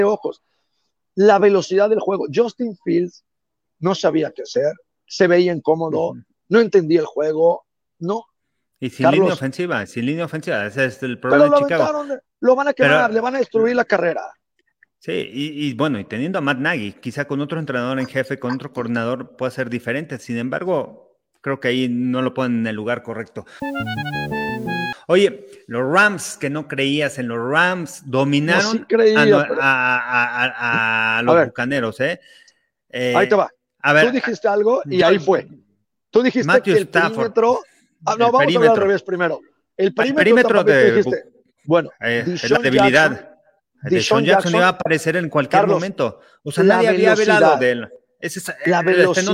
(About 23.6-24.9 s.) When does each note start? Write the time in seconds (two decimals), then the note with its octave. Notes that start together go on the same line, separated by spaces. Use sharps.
23.61 C#4 A5
23.74 F5
23.80 A2
23.85 F#5
23.96 D3 G#5
24.04 F#5
24.12 D2 G#5
24.31 A3 A5
24.49 B2
24.66 F3 G#5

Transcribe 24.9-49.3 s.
Oye, los Rams, que no creías en los Rams, dominaron a, los bucaneros, ¿eh? ¿eh? Ahí te va. A ver, Tú dijiste algo y ahí fue. Tú dijiste que el perímetro. Ah, no, vamos a hablar al revés primero. El perímetro, de. bueno, eh, la debilidad. Jackson, Jackson, iba a aparecer en cualquier momento. O sea, nadie había velado de él. Es la velocidad.